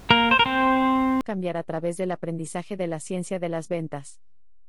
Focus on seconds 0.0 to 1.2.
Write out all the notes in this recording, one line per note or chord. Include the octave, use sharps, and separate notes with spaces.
A#3 A#4
C5
A#4
C4 C5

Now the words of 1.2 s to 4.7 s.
cambiar a través del aprendizaje de la ciencia de las ventas.